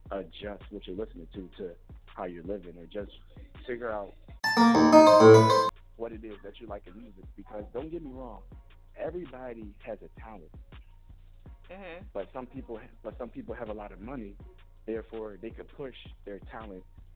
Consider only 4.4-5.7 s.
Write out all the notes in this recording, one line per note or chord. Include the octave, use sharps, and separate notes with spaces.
A5
A#3
D#2
D#4
C5
A2
B4
C5